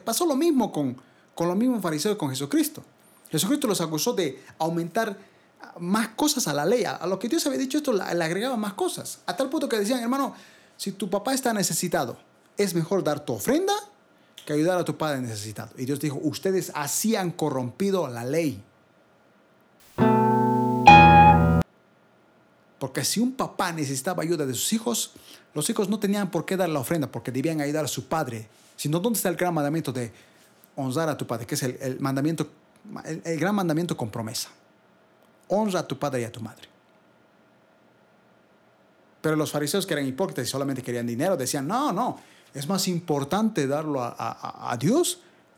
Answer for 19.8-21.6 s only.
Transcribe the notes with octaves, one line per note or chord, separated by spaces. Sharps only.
B2 A3
E2 A#2 G#5 A#6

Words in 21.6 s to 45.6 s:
Porque si un papá necesitaba ayuda de sus hijos, los hijos no tenían por qué dar la ofrenda, porque debían ayudar a su padre. Sino, ¿dónde está el gran mandamiento de honrar a tu padre? Que es el, mandamiento, el, gran mandamiento con promesa. Honra a tu padre y a tu madre. Pero los fariseos que eran hipócritas y solamente querían dinero, decían, no, no, es más importante darlo a, a Dios